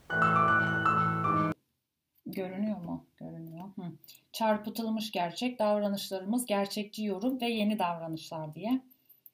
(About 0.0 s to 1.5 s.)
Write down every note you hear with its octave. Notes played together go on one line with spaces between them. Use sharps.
A2 E3 F#6
E6
D6
A2 E3 F#6
F#6
A2 E3 E6
G#2 E3 D6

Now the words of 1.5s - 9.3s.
Görünüyor mu? Görünüyor. Hı. Çarpıtılmış gerçek, davranışlarımız, gerçekçi yorum ve yeni davranışlar diye